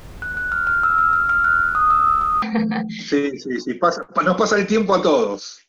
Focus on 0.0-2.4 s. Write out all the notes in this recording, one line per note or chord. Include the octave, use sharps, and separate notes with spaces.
F#6
F#6
F6
F6
E6
F6
F6
F6
F#6
D#6
E6
D#6